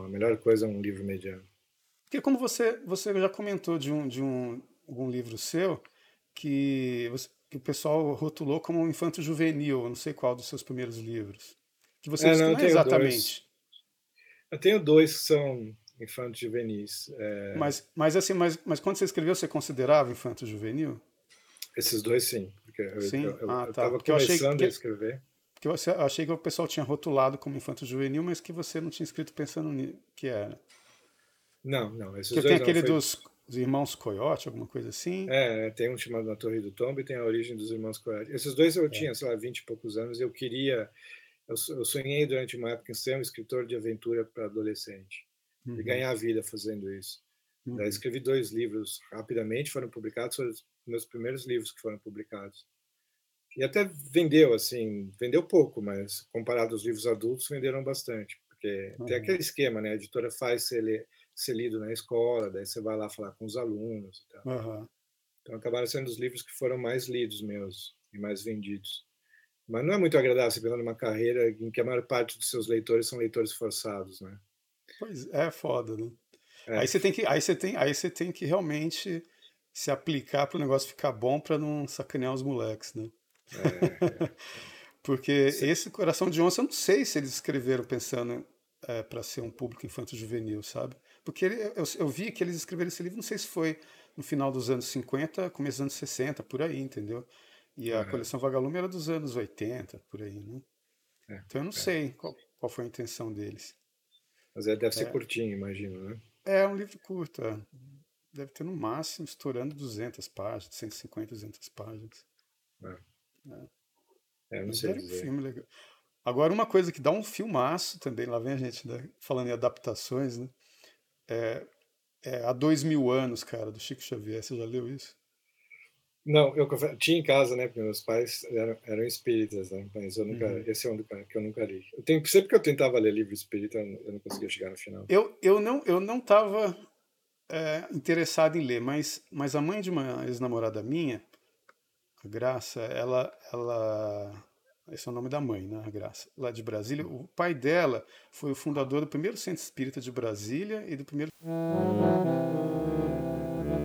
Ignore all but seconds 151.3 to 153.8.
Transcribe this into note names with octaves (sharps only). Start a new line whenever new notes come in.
E3
G#2 F#3
E3 F#3
C3 E3
D#3
D2
C3
D2
D2
E3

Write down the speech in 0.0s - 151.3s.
A melhor coisa é um livro mediano. Porque como você, você já comentou de um, de um algum livro seu que, você, que o pessoal rotulou como um infanto juvenil, não sei qual dos seus primeiros livros. Que você é, não, não é exatamente. Dois. Eu tenho dois que são infantos juvenis. É... Mas, mas assim, mas, mas quando você escreveu, você considerava infanto juvenil? Esses dois sim, porque sim? eu, ah, tá. estava começando que, a escrever. Porque eu achei que o pessoal tinha rotulado como infanto juvenil, mas que você não tinha escrito pensando que era. Não, não. Esses porque tem aquele foi... dos, dos, irmãos Coyote, alguma coisa assim. É, tem um chamado Na Torre do Tombo e tem a origem dos irmãos Coyote. Esses dois eu é. tinha, sei lá, vinte e poucos anos, eu queria eu, eu sonhei durante uma época em ser um escritor de aventura para adolescente uhum. e ganhar a vida fazendo isso. Uhum. Daí escrevi dois livros rapidamente, foram publicados, foram os meus primeiros livros que foram publicados. E até vendeu, assim, vendeu pouco, mas comparado aos livros adultos, venderam bastante. Porque uhum. tem aquele esquema, né? A editora faz ser, ser lido na escola, daí você vai lá falar com os alunos e tal. Uhum. Então acabaram sendo os livros que foram mais lidos meus e mais vendidos. Mas não é muito agradável você pensar numa carreira em que a maior parte dos seus leitores são leitores forçados, né? Pois é, foda, né? É. Aí você tem que, aí você tem, aí você tem que realmente se aplicar para o negócio ficar bom para não sacanear os moleques, né? É, é. Porque Sim. esse Coração de Onça, eu não sei se eles escreveram pensando é, para ser um público infanto-juvenil, sabe? Porque ele, eu, eu, vi que eles escreveram esse livro, não sei se foi no final dos anos 50, começo dos anos 60, por aí, entendeu? E a uhum. coleção Vagalume era dos anos 80, por aí, né? É, então eu não é. sei qual, qual, foi a intenção deles. Mas é, deve ser é. curtinho, imagino, né? É um livro curto, é. deve ter no máximo estourando 200 páginas, 150, 200 páginas. É, é. não sei dizer. Um filme legal. Agora, uma coisa que dá um filmaço também, lá vem a gente né, falando em adaptações, né? É, é Há Dois Mil Anos, cara, do Chico Xavier. Você já leu isso? Não, eu tinha em casa, né? Porque meus pais eram, eram espíritas, né? Mas eu nunca, uhum. esse é um que eu nunca li. Eu tenho, sempre que eu tentava ler livro espírita, eu não conseguia chegar no final. Eu, eu não, eu não estava é, interessado em ler, mas, mas a mãe de uma ex-namorada minha, a Graça, ela, ela, esse é o nome da mãe, né? A Graça, lá de Brasília. O pai dela foi o fundador do primeiro centro espírita de Brasília e do primeiro